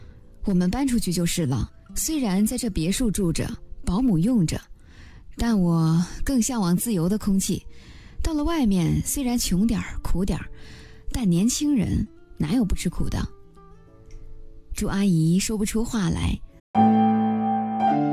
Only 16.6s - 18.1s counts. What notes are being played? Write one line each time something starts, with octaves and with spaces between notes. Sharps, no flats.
A1 A2 A3 G5
G5
D3 F5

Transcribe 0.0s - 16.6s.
我们搬出去就是了。虽然在这别墅住着，保姆用着，但我更向往自由的空气。到了外面，虽然穷点儿、苦点儿。”但年轻人哪有不吃苦的？朱阿姨说不出话来，